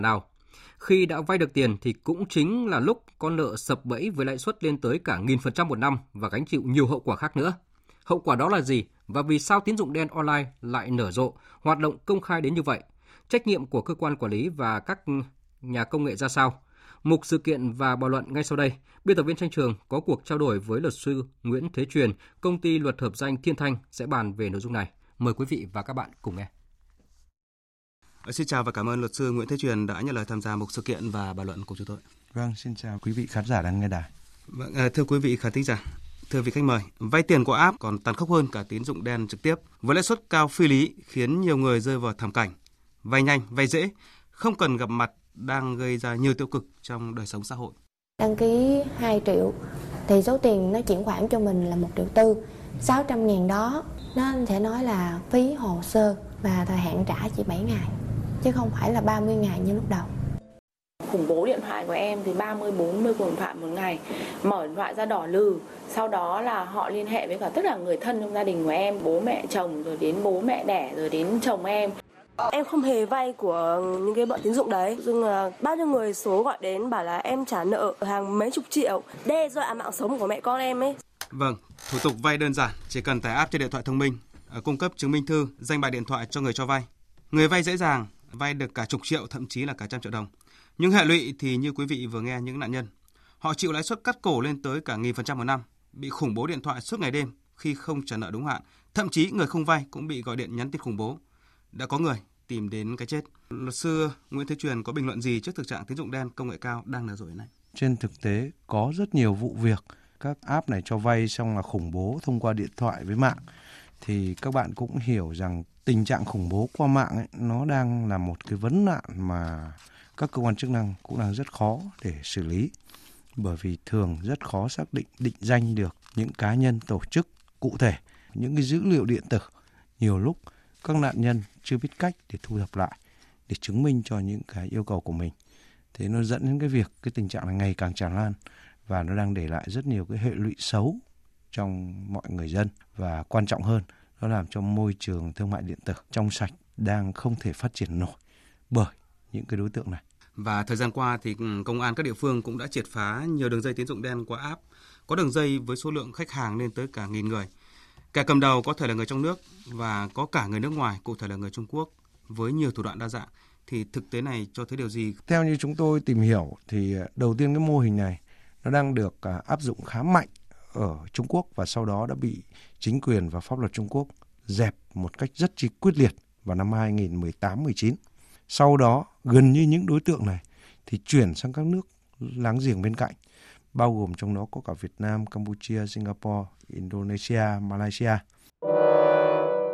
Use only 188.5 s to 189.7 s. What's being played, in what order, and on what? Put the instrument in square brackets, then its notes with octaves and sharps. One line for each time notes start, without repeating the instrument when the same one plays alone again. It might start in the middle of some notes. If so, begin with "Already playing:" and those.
[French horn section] D#3 E3 F#3 B4 D5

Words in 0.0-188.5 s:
nào. Khi đã vay được tiền thì cũng chính là lúc con nợ sập bẫy với lãi suất lên tới cả nghìn phần trăm một năm và gánh chịu nhiều hậu quả khác nữa. Hậu quả đó là gì và vì sao tín dụng đen online lại nở rộ, hoạt động công khai đến như vậy? Trách nhiệm của cơ quan quản lý và các nhà công nghệ ra sao? Mục sự kiện và bàn luận ngay sau đây, biên tập viên tranh trường có cuộc trao đổi với luật sư Nguyễn Thế Truyền, công ty luật hợp danh Thiên Thanh sẽ bàn về nội dung này. Mời quý vị và các bạn cùng nghe. Ờ, xin chào và cảm ơn luật sư Nguyễn Thế Truyền đã nhận lời tham gia một sự kiện và bàn luận của chúng tôi. Vâng, xin chào quý vị khán giả đang nghe đài. Vâng, ờ, thưa quý vị khán thính giả, Thưa vị khách mời, vay tiền qua app còn tàn khốc hơn cả tín dụng đen trực tiếp. Với lãi suất cao phi lý khiến nhiều người rơi vào thảm cảnh. Vay nhanh, vay dễ, không cần gặp mặt đang gây ra nhiều tiêu cực trong đời sống xã hội. Đăng ký 2 triệu thì số tiền nó chuyển khoản cho mình là 1 triệu tư. 600 ngàn đó nó sẽ nói là phí hồ sơ và thời hạn trả chỉ 7 ngày chứ không phải là 30 ngày như lúc đầu khủng bố điện thoại của em thì 30 40 cuộc điện thoại một ngày mở điện thoại ra đỏ lừ sau đó là họ liên hệ với cả tất cả người thân trong gia đình của em bố mẹ chồng rồi đến bố mẹ đẻ rồi đến chồng em Em không hề vay của những cái bọn tín dụng đấy. Nhưng là bao nhiêu người số gọi đến bảo là em trả nợ hàng mấy chục triệu, đe dọa mạng sống của mẹ con em ấy. Vâng, thủ tục vay đơn giản, chỉ cần tải app trên điện thoại thông minh, ờ, cung cấp chứng minh thư, danh bạ điện thoại cho người cho vay. Người vay dễ dàng vay được cả chục triệu, thậm chí là cả trăm triệu đồng. Nhưng hệ lụy thì như quý vị vừa nghe những nạn nhân, họ chịu lãi suất cắt cổ lên tới cả nghìn phần trăm một năm, bị khủng bố điện thoại suốt ngày đêm khi không trả nợ đúng hạn. Thậm chí người không vay cũng bị gọi điện nhắn tin khủng bố. Đã có người tìm đến cái chết. Luật sư Nguyễn Thế Truyền có bình luận gì trước thực trạng tín dụng đen công nghệ cao đang nở rộ này? Trên thực tế có rất nhiều vụ việc các app này cho vay xong là khủng bố thông qua điện thoại với mạng thì các bạn cũng hiểu rằng tình trạng khủng bố qua mạng ấy, nó đang là một cái vấn nạn mà các cơ quan chức năng cũng đang rất khó để xử lý, bởi vì thường rất khó xác định định danh được những cá nhân, tổ chức cụ thể, những cái dữ liệu điện tử. Nhiều lúc các nạn nhân chưa biết cách để thu thập lại, để chứng minh cho những cái yêu cầu của mình. Thế nó dẫn đến cái việc, cái tình trạng này ngày càng tràn lan và nó đang để lại rất nhiều cái hệ lụy xấu trong mọi người dân. Và quan trọng hơn, nó làm cho môi trường thương mại điện tử trong sạch đang không thể phát triển nổi bởi những cái đối tượng này. Và thời gian qua thì ừ, công an các địa phương cũng đã triệt phá nhiều đường dây tín dụng đen qua app, có đường dây với số lượng khách hàng lên tới cả nghìn người. Kẻ cầm đầu có thể là người trong nước và có cả người nước ngoài, cụ thể là người Trung Quốc, với nhiều thủ đoạn đa dạng. Thì thực tế này cho thấy điều gì? Theo như chúng tôi tìm hiểu thì ờ, đầu tiên cái mô hình này nó đang được ờ, áp dụng khá mạnh ở Trung Quốc và sau đó đã bị chính quyền và pháp luật Trung Quốc dẹp một cách rất chi quyết liệt vào năm 2018-19. Sau đó, gần như những đối tượng này thì chuyển sang các nước láng giềng bên cạnh, bao gồm trong đó có cả Việt Nam, Campuchia, Singapore, Indonesia, Malaysia.